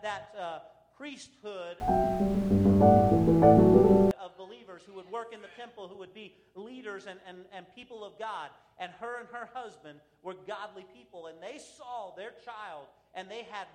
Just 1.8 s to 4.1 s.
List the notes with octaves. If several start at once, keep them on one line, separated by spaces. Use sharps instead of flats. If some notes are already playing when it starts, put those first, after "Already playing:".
F#5
F#3 E5 G5
F#3
G3
G3
G2
G2
A2 D5 F#5
A3
E3
E3
A2 D5 F#5
F#3 F#4 A4
G3 G4 B4
F#4 A4
G3 G4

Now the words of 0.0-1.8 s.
that uh, priesthood